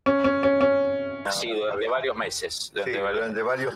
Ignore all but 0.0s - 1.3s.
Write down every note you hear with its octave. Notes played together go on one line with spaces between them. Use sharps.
C#4
C#4
C#4
C#4